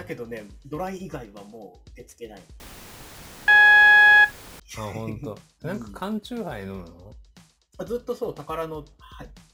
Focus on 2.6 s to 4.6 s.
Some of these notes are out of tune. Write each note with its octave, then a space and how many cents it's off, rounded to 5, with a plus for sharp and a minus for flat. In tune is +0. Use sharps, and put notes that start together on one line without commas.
G#5 +15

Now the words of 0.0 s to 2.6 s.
だけどね、ドライ以外はもう受け付けない。